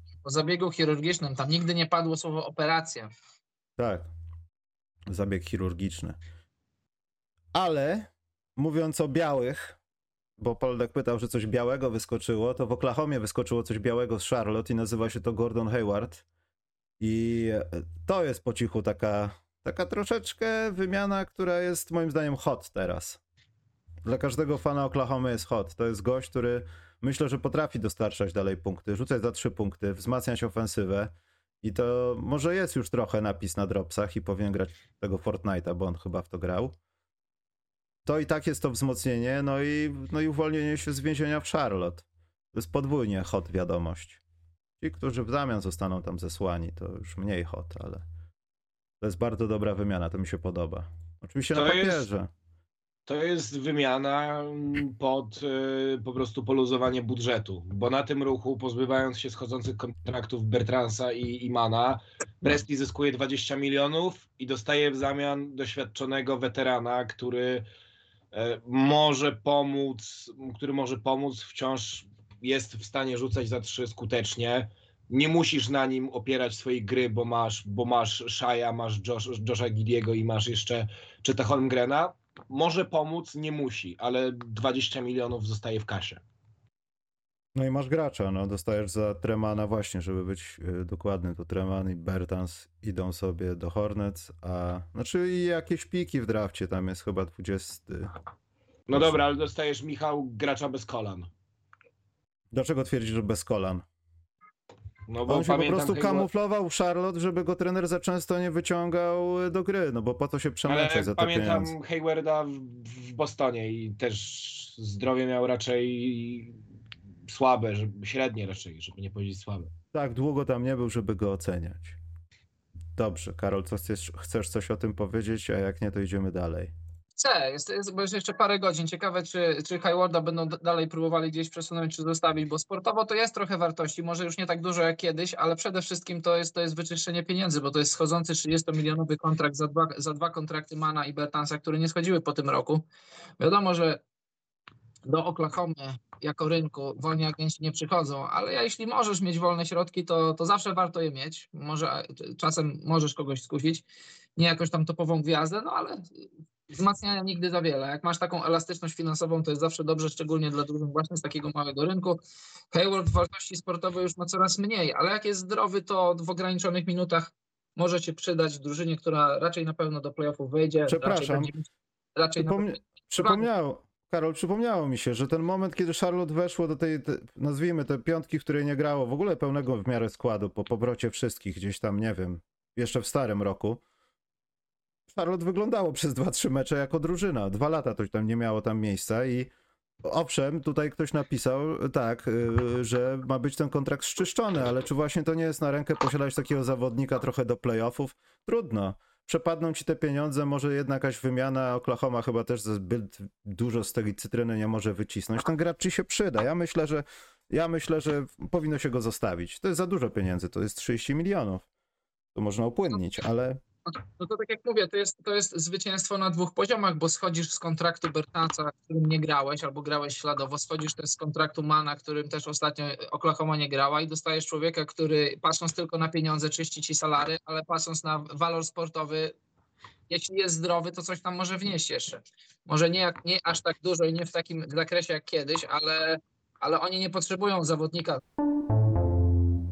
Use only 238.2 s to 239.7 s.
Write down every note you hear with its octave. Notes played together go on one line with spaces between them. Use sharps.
D4
A2
F2